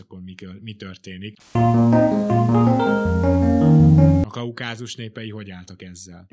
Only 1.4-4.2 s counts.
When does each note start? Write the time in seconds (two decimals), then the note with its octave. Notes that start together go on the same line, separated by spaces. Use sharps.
1.55 A#2 F4
1.74 A#2
1.92 C4 D#4
2.12 G#3
2.30 A#2 F4
2.49 A#2
2.55 G#4
2.67 C4
2.80 A#4
2.86 G#3
3.05 F2
3.24 C#4
3.42 A#3
3.61 D#3
3.80 F2
3.98 C#4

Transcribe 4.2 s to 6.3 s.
A kaukázus népei hogy álltak ezzel?